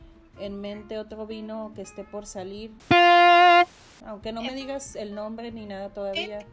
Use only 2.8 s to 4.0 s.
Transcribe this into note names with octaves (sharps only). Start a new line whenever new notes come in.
F4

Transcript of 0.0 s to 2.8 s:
en mente otro vino que esté por salir.